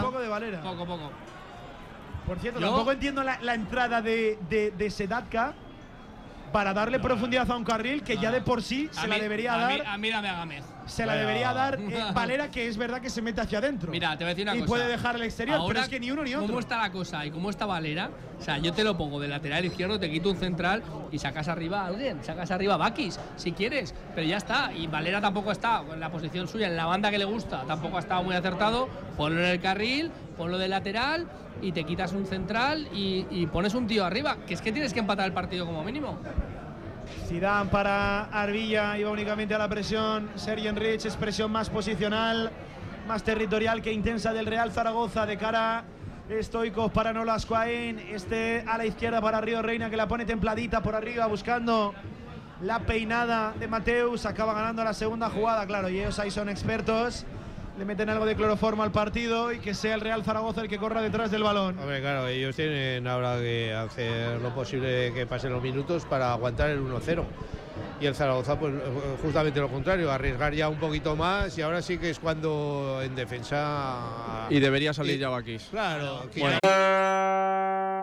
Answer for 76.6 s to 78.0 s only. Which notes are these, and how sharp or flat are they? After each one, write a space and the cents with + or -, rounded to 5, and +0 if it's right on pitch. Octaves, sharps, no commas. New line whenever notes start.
G3 -40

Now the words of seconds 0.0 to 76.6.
poco de Valera. Poco, poco. Por cierto, Yo- tampoco entiendo la, la entrada de, de, de Sedatka para darle profundidad a un carril que ya de por sí se la debería a mí- dar. a mí dame a Gámez. se la Bueno. debería dar eh, Valera, que es verdad que se mete hacia adentro. Mira, te voy a decir una y cosa. puede dejar el exterior, Ahora, pero es que ni uno ni otro. ¿Cómo está la cosa y cómo está Valera? O sea, yo te lo pongo de lateral izquierdo, te quito un central y sacas arriba a alguien. Sacas arriba a Bakis, si quieres. Pero ya está. Y Valera tampoco está en la posición suya, en la banda que le gusta. Tampoco ha estado muy acertado. Ponlo en el carril, ponlo de lateral y te quitas un central y, y pones un tío arriba. Que es que tienes que empatar el partido como mínimo. Zidane para Arbilla, iba únicamente a la presión. Sergio Rich, expresión más posicional, más territorial que intensa del Real Zaragoza de cara. Estoicos para Nolas Coain, este a la izquierda para Río Reina que la pone templadita por arriba buscando la peinada de Mateus, acaba ganando la segunda jugada, claro, y ellos ahí son expertos, le meten algo de cloroformo al partido y que sea el Real Zaragoza el que corra detrás del balón. Hombre, claro, ellos tienen ahora que hacer lo posible que pasen los minutos para aguantar el 1-0. Y el Zaragoza, pues justamente lo contrario, arriesgar ya un poquito más y ahora sí que es cuando en defensa. Y debería salir Y- ya Bakis. Claro, que Bueno.